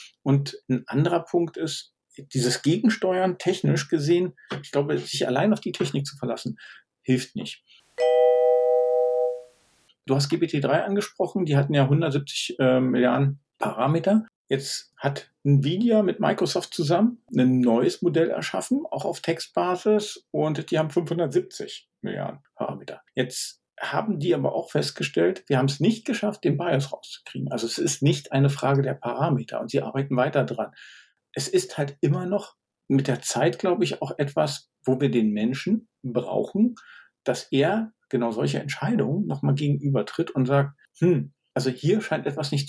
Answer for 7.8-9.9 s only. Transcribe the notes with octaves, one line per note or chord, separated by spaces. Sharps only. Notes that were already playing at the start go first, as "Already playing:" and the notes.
B4 D#5 G5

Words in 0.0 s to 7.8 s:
Und ein anderer Punkt ist, dieses Gegensteuern technisch gesehen, ich glaube, sich allein auf die Technik zu verlassen, hilft nicht.